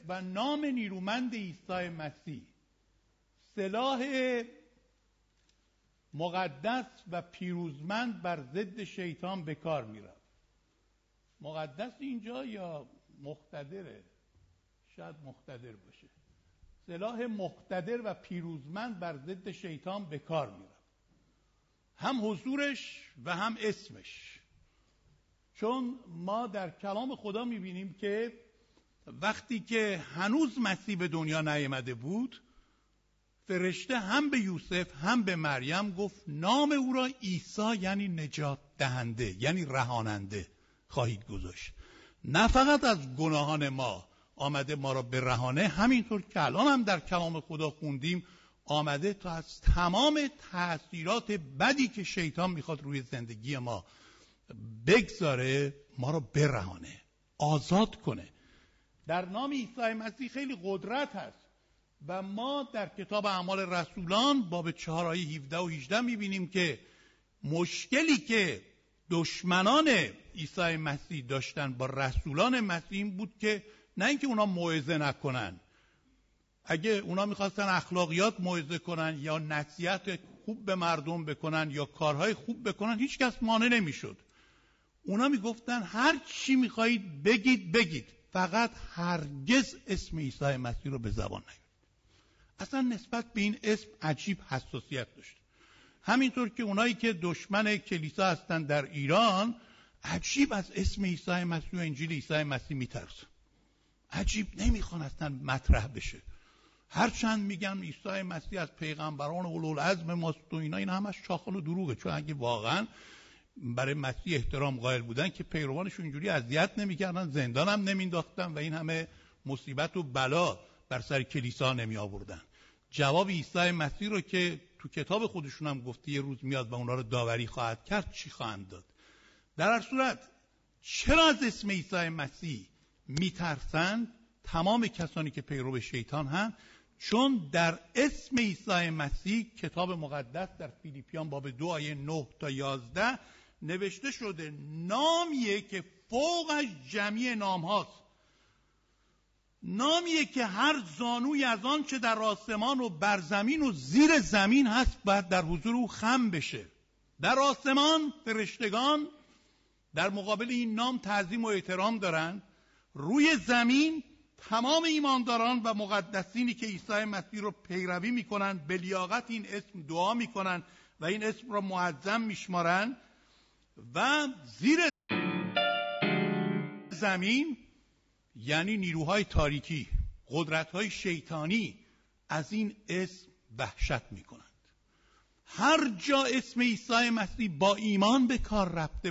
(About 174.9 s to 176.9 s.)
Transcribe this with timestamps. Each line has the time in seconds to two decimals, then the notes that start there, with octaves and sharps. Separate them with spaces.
175.11 A2 D3 F3 F#3
175.56 D5 F5
176.02 D3 F3 G3 G#3 F#4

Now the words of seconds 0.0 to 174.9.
و نام نیرومند عیسی مسیح. سلاح مقدس و پیروزمند بر ضد شیطان به کار می‌رفت. مقدس اینجا یا مقتدره؟ شاید مقتدر باشه. سلاح مقتدر و پیروزمند بر ضد شیطان به کار می‌رفت. هم حضورش و هم اسمش. چون ما در کلام خدا می‌بینیم که وقتی که هنوز مسیح به دنیا نیامده بود فرشته هم به یوسف هم به مریم گفت نام او را عیسی یعنی نجات دهنده یعنی رهاننده خواهید گذاشت. نه فقط از گناهان ما آمده ما را به رهانه همینطور که الان هم در کلام خدا خوندیم آمده تا از تمام تاثیرات بدی که شیطان می‌خواد روی زندگی ما بگذاره ما را برهانه آزاد کنه. در نام عیسی مسیح خیلی قدرت هست. و ما در کتاب اعمال رسولان باب 4 آیه 17 و 18 می‌بینیم که مشکلی که دشمنان عیسی مسیح داشتن با رسولان مسیح بود که نه اینکه اونا موعظه نکنن. اگه اونا می‌خواستن اخلاقیات موعظه کنن یا نصیحت خوب به مردم بکنن یا کارهای خوب بکنن هیچ کس مانع نمی‌شد. اونا می‌گفتن هر چی می‌خواهید بگید بگید. فقط هرگز اسم عیسی مسیح رو به زبان نیارید. اصلا نسبت به این اسم عجیب حساسیت داشت. همینطور که اونایی که دشمن کلیسا هستن در ایران عجیب از اسم عیسی مسیح و انجیل عیسی مسیح میترسن عجیب نمی‌خوان اصلا مطرح بشه. هرچند میگن عیسی مسیح از پیغمبران اولوالعزم ماست و اینا این همش شاخل و دروغه. چون اگه واقعا برای مسیح احترام قائل بودن که پیروانش اینجوری اذیت نمی‌کردن زندان هم نمینداختن و این همه مصیبت و بلا بر سر کلیسا نمی آوردن جواب عیسی مسیح رو که تو کتاب خودشون هم گفته یه روز میاد و اونا رو داوری خواهد کرد چی خواهند داد؟ در هر صورت چرا از اسم عیسی مسیح میترسند تمام کسانی که پیرو شیطان هم چون در اسم عیسی مسیح کتاب مقدس در فیلیپیان باب دو آیه 9 تا 11 نوشته شده نامیه که فوق از جمعی نام هاست. نامیه که هر زانوی از آن چه در آسمان و بر زمین و زیر زمین هست باید در حضور او خم بشه. در آسمان فرشتگان در مقابل این نام تعظیم و احترام دارند. روی زمین تمام ایمانداران و مقدسینی که عیسی مسیح رو پیروی می‌کنن به لیاقت این اسم دعا می‌کنن و این اسم را معظم میشمارن و زیر